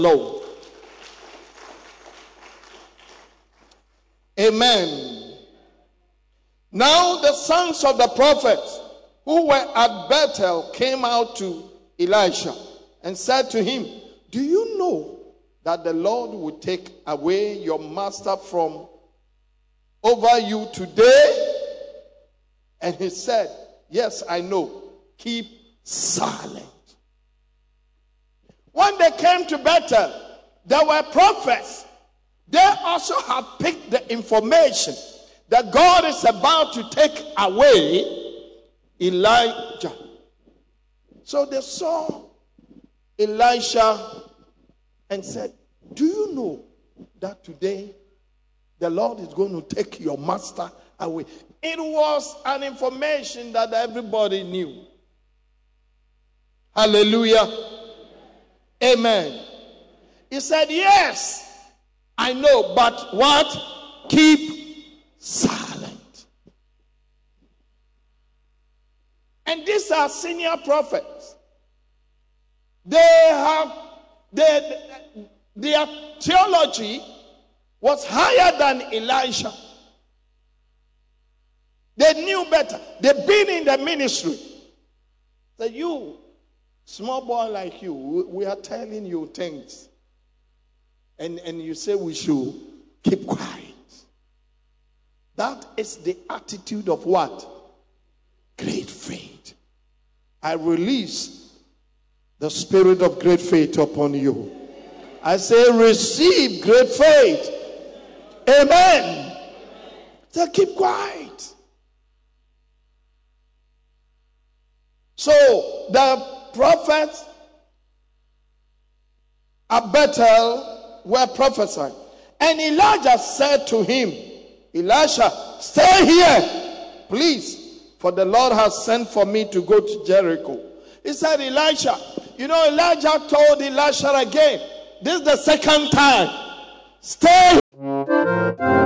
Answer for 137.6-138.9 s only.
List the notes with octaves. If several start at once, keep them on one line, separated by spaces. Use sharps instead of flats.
C#3
D4 E4 C5 D5
A2 F3 A#4 C5
F#2 A2 C3 C4 C5 F5